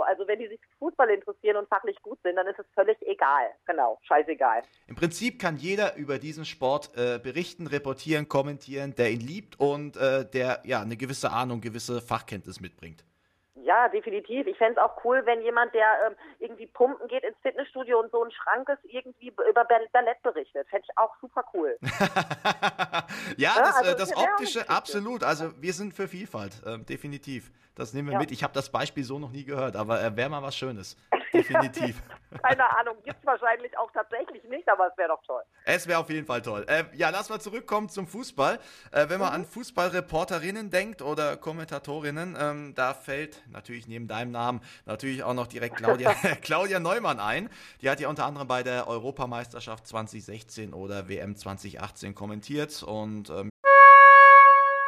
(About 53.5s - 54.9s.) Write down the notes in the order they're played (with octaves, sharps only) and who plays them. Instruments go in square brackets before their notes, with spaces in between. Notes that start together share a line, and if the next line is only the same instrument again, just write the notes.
[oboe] C#5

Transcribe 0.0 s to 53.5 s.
Also wenn die sich für Fußball interessieren und fachlich gut sind, dann ist es völlig egal. Genau, scheißegal. Im Prinzip kann jeder über diesen Sport äh, berichten, reportieren, kommentieren, der ihn liebt und äh, der ja eine gewisse Ahnung, gewisse Fachkenntnis mitbringt. Ja, definitiv. Ich fände es auch cool, wenn jemand, der ähm, irgendwie pumpen geht ins Fitnessstudio und so ein Schrank ist, irgendwie über Ballett berichtet. Fände ich auch super cool. ja, das, also, das Optische, absolut. Also wir sind für Vielfalt, äh, definitiv. Das nehmen wir ja. mit. Ich habe das Beispiel so noch nie gehört, aber äh, wäre mal was Schönes. Definitiv. Keine Ahnung, gibt es wahrscheinlich auch tatsächlich nicht, aber es wäre doch toll. Es wäre auf jeden Fall toll. Äh, ja, lass mal zurückkommen zum Fußball. Äh, wenn man mhm. an Fußballreporterinnen denkt oder Kommentatorinnen, ähm, da fällt natürlich neben deinem Namen natürlich auch noch direkt Claudia, Claudia Neumann ein. Die hat ja unter anderem bei der Europameisterschaft 2016 oder WM 2018 kommentiert und ähm,